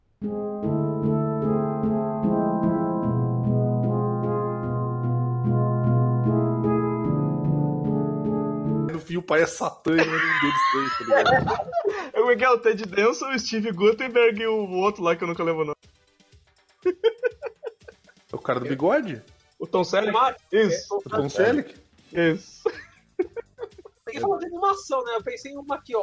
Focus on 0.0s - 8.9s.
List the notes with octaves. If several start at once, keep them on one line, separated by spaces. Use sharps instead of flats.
G#3 C4 G#4
D3 A3 E4 A4
D3 A3 E4 A4
A3 C4 G#4
A3 C4 G#4
F3 G#3 C4 E4
F3 G#3 C4 E4
B2 G#3 B3
B2 G#3 B3
G#3 C4 F4 G#4
G#3 C4 F4 G#4
B2 B3 F4
B2 B3 F4
B2 G#3 B3 F4
B2 G#3 B3 F4
A3 E4 G#4
A3 E4 G#4
D3 F3 B3 D4
D3 F3 B3 D4
A3 D4 G#4
A3 D4 G#4
D3 A3 E4 A4